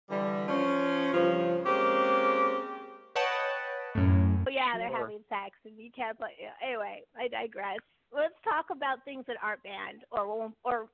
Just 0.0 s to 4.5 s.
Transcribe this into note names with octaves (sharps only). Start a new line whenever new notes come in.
D3 E3 G3
F3 C#4
G2 C#3 F3
G#3 A#3 C4 C#4 G4
B4 C#5 D#5 F#5 G5 A5
F#2 A2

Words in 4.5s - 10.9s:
yeah they're Sure. having sex and you can't play yeah. anyway I digress. Let's talk about things that aren't banned or won't or